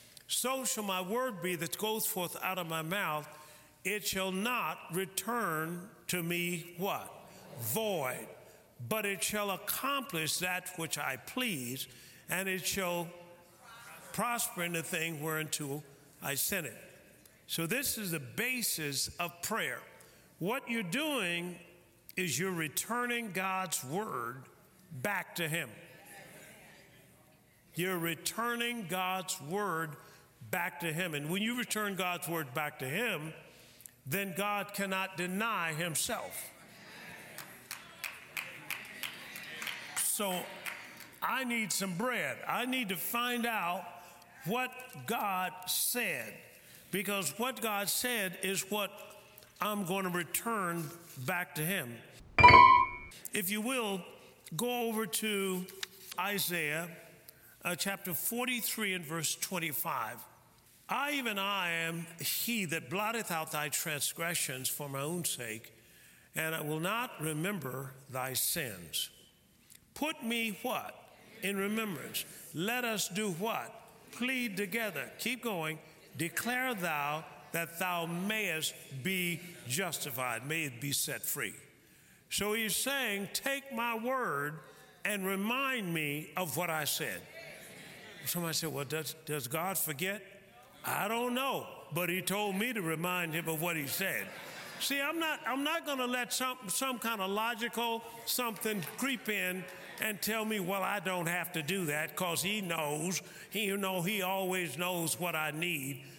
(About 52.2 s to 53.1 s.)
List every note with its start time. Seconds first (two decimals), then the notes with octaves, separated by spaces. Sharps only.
52.39 D7
52.43 B5
52.48 C#7
52.53 C6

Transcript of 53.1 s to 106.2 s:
If you will, go over to Isaiah uh, chapter 43 and verse 25. I, even I, am he that blotteth out thy transgressions for my own sake, and I will not remember thy sins. Put me what? In remembrance. Let us do what? Plead together. Keep going. Declare thou that thou mayest be justified, may it be set free. So he's saying, Take my word and remind me of what I said. Somebody said, Well, does, does God forget? I don't know, but he told me to remind him of what he said. See, I'm not, I'm not going to let some, some kind of logical something creep in and tell me, well, I don't have to do that because he knows, he, you know, he always knows what I need.